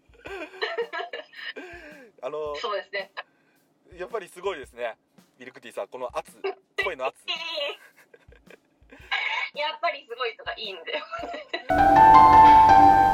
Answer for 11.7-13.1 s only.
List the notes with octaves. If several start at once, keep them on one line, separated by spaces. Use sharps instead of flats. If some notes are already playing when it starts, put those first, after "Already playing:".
Already playing: E5 F#5
G5
A5
C6
A5
G5